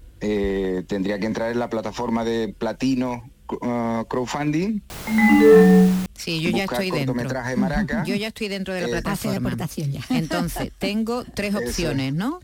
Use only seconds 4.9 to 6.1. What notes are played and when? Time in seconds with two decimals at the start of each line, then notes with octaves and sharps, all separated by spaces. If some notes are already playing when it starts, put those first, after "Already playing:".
5.07 A3
5.18 G#3
5.29 D4
5.40 A4
5.51 F#3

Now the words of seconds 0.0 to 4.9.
tendría que entrar en la plataforma de Platino uh, Crowdfunding.